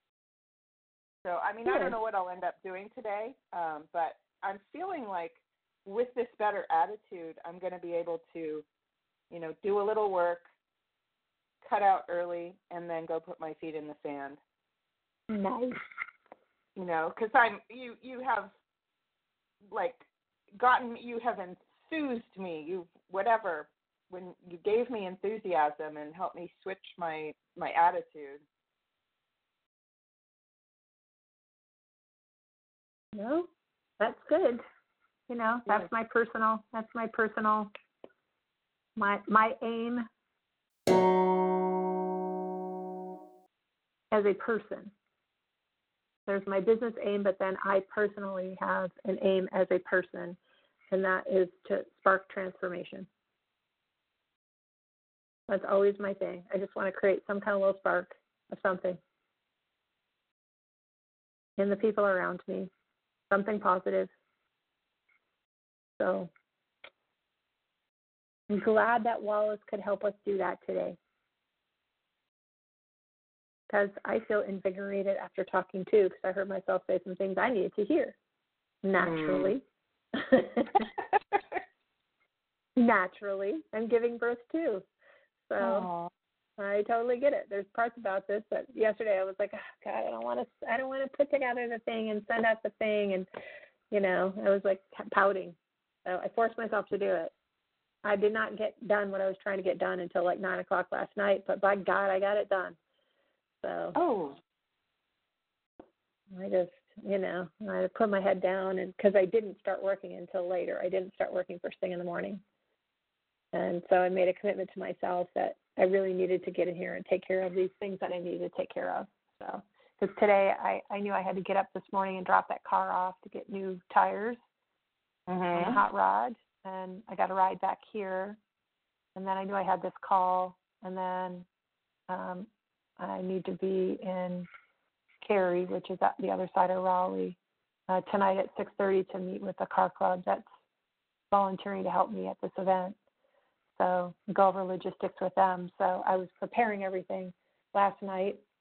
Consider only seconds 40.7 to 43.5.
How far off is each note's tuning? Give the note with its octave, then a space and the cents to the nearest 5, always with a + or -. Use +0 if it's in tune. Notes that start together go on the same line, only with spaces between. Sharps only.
F#3 +0 D#4 +0